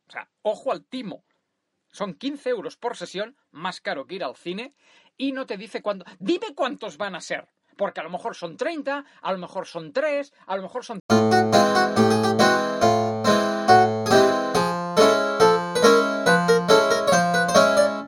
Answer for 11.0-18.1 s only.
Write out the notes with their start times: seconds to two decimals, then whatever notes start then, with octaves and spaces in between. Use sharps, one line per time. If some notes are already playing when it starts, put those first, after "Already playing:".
11.10 A2 F4
11.31 F#4
11.53 E3 G#3 C4 F4
11.75 F#4
11.96 A2 G4
12.10 G#4
12.24 G4
12.39 E3 G#3 C4 F#4
12.82 A2 F4
13.25 E3 G#3 C4
13.68 A2 F#4
14.06 G#4
14.11 E3 G#3 C4 G4
14.55 F3 G#4
14.97 G#3 C#4 E4 A4
15.40 F3 A4
15.76 B4
15.83 G#3 C#4 E4 A#4
16.26 F3 B4
16.48 A#4
16.69 G#3 C#4 E4 A4
16.91 A#4
17.08 C#5
17.12 F3 C5
17.34 B4
17.49 C5
17.55 G#3 C#4 E4 C#5
17.77 D5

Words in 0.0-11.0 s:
O sea, ojo al timo. Son 15 euros por sesión, más caro que ir al cine, y no te dice cuándo. Dime cuántos van a ser. Porque a lo mejor son 30, a lo mejor son 3, a lo mejor son